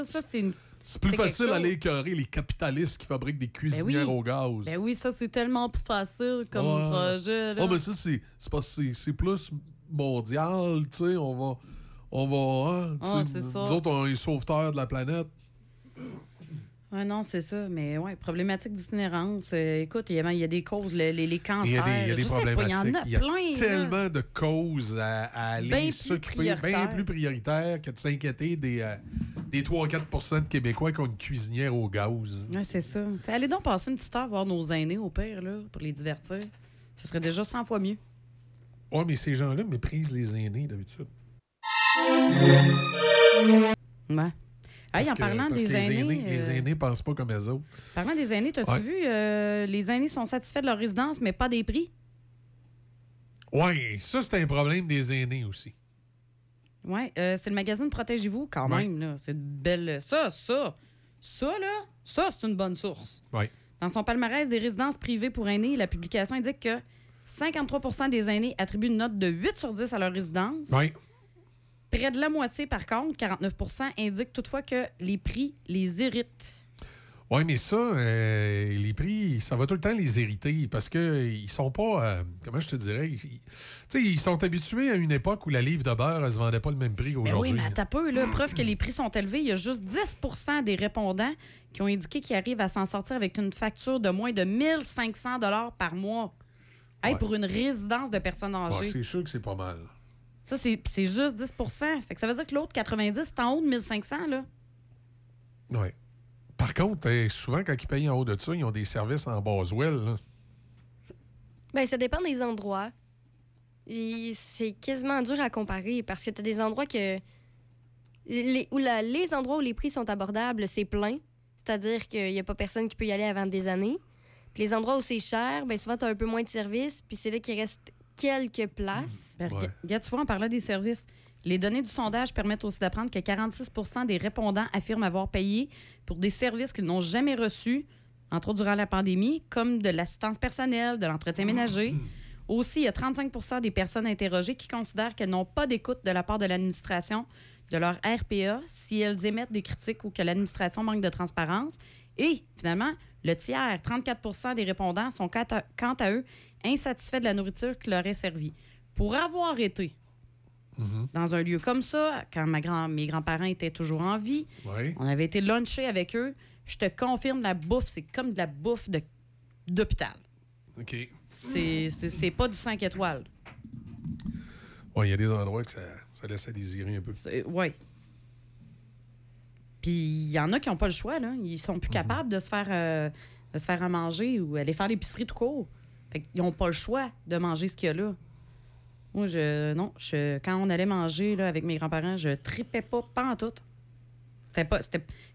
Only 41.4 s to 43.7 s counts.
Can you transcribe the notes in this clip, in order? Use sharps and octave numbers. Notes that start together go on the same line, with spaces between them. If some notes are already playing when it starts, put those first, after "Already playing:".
A5 A#5 C6 E6 A#6
C4 E4
C#3 F3 A6 A#6
D#6
A#4 D5 D#5 D6 G6
A3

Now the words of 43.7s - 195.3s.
Ouais. Hey, en que- parlant parce des que les aînés. Les euh, aînés pensent pas comme eux autres. Parlant des aînés, t'as-tu Ouais. vu, euh, les aînés sont satisfaits de leur résidence, mais pas des prix? Ouais, ça, c'est un problème des aînés aussi. Oui, c'est le magazine Protégez-vous, quand Ouais. même. C'est belle. Ça, ça, ça, là, ça, c'est une bonne source. Ouais. Dans son palmarès des résidences privées pour aînés, la publication indique que 53% des aînés attribuent une note de 8 sur 10 à leur résidence. Oui. Près de la moitié, par contre, 49% indiquent toutefois que les prix les irritent. Oui, mais ça, euh, les prix, ça va tout le temps les hériter parce que ils sont pas. euh, comment je te dirais? Ils, ils- tu sais, ils sont habitués à une époque où la livre de beurre, elle se vendait pas le même prix Ben qu'aujourd'hui. oui, mais t'as peu, là. Preuve que les prix sont élevés. Il y a juste 10% des répondants qui ont indiqué qu'ils arrivent à s'en sortir avec une facture de moins de 1500 par mois. Hey, Ouais. Pour une résidence de personnes Ouais, âgées. c'est sûr que c'est pas mal. Ça, c'est c'est juste 10 Fait que ça veut dire que l'autre 90, c'est en haut de 1500, là. Ouais. Par contre, euh, souvent, quand ils payent en haut de ça, ils ont des services en Boswell. là. Ben, ça dépend des endroits. C'est quasiment dur à comparer parce que tu as des endroits que. Les, où la- les endroits où les prix sont abordables, c'est plein. C'est-à-dire qu'il n'y a pas personne qui peut y aller avant des années. Puis les endroits où c'est cher, ben souvent, tu as un peu moins de services. Puis c'est là qu'il reste quelques places. Ben, rega- Regarde, tu vois, on parlait des services. Les données du sondage permettent aussi d'apprendre que 46 des répondants affirment avoir payé pour des services qu'ils n'ont jamais reçus, entre autres durant la pandémie, comme de l'assistance personnelle, de l'entretien ménager. Aussi, il y a 35 des personnes interrogées qui considèrent qu'elles n'ont pas d'écoute de la part de l'administration de leur RPA si elles émettent des critiques ou que l'administration manque de transparence. Et finalement, le tiers, 34 des répondants, sont quant à, quant à eux insatisfaits de la nourriture qui leur est servie. Pour avoir été dans un lieu comme ça, quand ma grand, mes grands-parents étaient toujours en vie, Ouais. on avait été luncher avec eux, je te confirme, la bouffe, c'est comme de la bouffe d'hôpital. OK. C'est pas du 5 étoiles. Ouais, il y a des endroits que ça, ça laisse à désirer un peu. Oui. Puis il y en a qui n'ont pas le choix, là. Ils sont plus capables de se faire euh, de se faire à manger ou aller faire l'épicerie tout court. Fait qu'ils n'ont pas le choix de manger ce qu'il y a là. Moi, je. Non, je, quand on allait manger là, avec mes grands-parents, je tripais pas, pas en tout. C'était pas. C'était,